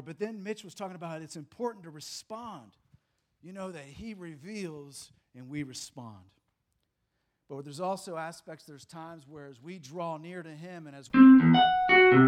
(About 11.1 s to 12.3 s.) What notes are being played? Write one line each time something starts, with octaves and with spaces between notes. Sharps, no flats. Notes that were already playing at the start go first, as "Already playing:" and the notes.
C4
E2
F#5
F#4
C3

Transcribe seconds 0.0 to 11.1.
But then Mitch was talking about it's important to respond. You know, that he reveals and we respond. But there's also aspects, there's times where as we draw near to Him and as